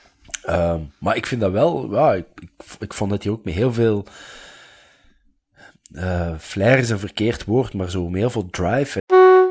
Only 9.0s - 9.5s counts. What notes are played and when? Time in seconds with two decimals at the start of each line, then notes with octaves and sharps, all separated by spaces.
9.12 F#4